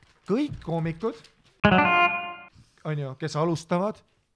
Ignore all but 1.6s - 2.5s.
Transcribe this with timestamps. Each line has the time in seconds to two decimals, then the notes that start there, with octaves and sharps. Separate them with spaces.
1.65 G#3
1.72 F#3
1.78 D4
1.85 F4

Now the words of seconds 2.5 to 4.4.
onju, kes alustavad,